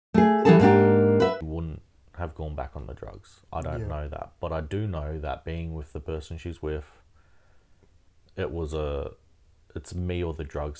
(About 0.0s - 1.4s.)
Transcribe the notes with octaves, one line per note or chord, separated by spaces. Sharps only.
A3 G#4
E3 F3 G3 G#4 A4 A5
G#2 A#3 D4 G4
B4 E5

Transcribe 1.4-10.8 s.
wouldn't have gone back on the drugs. I don't Yeah. know that, but I do know that being with the person she's with, it was a, it's me or the drugs